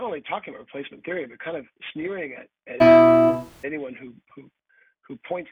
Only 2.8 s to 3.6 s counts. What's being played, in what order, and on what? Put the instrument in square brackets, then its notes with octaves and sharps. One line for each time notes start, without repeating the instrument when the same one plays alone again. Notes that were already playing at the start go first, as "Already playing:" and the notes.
Already playing: [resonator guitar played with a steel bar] B2 E4